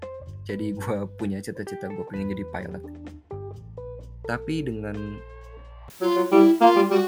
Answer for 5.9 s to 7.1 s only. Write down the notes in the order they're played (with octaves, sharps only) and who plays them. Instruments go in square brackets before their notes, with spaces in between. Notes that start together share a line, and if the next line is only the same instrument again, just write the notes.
[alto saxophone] F#3 [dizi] F4
[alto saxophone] F#3
[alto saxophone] G3 [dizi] E4
[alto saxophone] A#3 [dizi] F4
[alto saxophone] G3
[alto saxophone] G3 [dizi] F#4